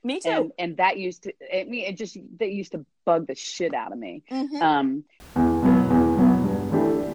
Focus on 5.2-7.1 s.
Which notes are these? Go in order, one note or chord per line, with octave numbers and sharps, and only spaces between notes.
E2
B2 F#3 B3
E2
B2 F#3 B3
G2
E3 A3 D4 G4